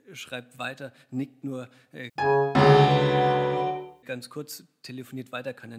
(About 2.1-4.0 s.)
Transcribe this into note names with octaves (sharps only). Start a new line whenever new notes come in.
C#3 G#5
C#2 D3 F#3 G#4
B4